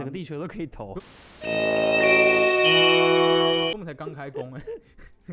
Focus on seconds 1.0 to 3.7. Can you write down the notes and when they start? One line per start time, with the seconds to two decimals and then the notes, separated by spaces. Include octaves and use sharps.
1.44 A1 D#5 E7
2.01 F#4 A#6 D7
2.64 E3 D#7 F#7 G7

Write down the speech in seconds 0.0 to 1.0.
整个地球都可以投因为。